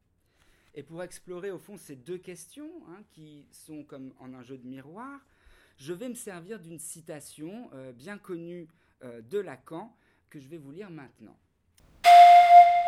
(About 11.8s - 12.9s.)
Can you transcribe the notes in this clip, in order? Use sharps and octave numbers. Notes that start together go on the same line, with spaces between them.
F5